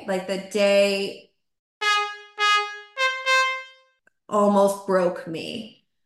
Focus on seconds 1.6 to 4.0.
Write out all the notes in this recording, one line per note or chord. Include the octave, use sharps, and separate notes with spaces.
G#4
G#4
C5
C5